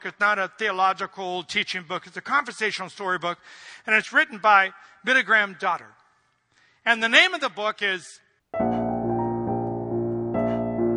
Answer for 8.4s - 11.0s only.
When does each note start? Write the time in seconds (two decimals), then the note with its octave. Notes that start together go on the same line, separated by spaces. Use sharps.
8.54 E5
8.60 A#1 F#5
8.73 E5
8.80 F#5
8.89 G5
9.03 A#2
9.10 G5
9.18 A#5
9.47 A#1 G5
9.91 A#2
10.34 A#1 E5
10.78 A#2